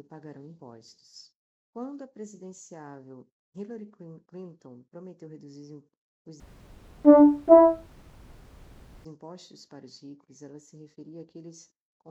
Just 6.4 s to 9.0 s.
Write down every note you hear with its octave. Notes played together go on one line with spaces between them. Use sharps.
D4
E4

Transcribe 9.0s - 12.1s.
impostos para os ricos, ela se referia àqueles com